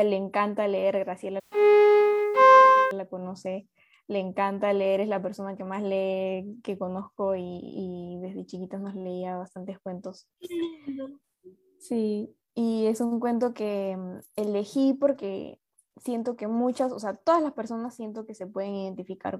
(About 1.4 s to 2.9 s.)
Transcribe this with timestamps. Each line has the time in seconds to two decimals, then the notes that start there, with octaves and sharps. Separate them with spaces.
1.55 G#4
2.36 C5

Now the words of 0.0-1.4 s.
le encanta leer, Graciela